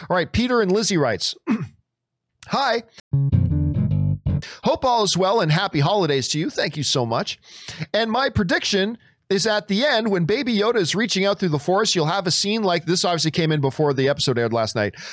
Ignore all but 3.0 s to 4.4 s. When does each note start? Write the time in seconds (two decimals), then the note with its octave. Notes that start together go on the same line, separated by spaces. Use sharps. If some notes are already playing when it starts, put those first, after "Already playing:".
3.13 C#3
3.32 F#2 B2 D#3 F3
3.49 E2 D3 D4
3.74 F#1 A#2 E3 G#3
3.90 G1
4.26 F#1 E2 D3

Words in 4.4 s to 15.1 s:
hope all is well and happy holidays to you. Thank you so much. And my prediction is at the end when Baby Yoda is reaching out through the Force. You'll have a scene like this. Obviously, came in before the episode aired last night.